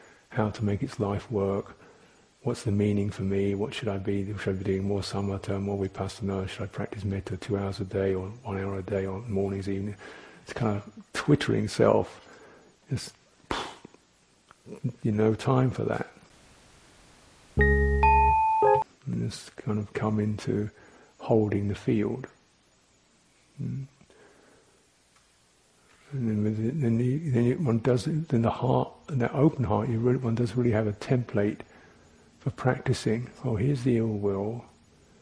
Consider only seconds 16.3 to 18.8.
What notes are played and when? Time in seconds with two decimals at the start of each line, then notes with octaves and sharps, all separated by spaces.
17.57 C#2 G#4 A#6
18.03 A5
18.62 G#4 C5 G#5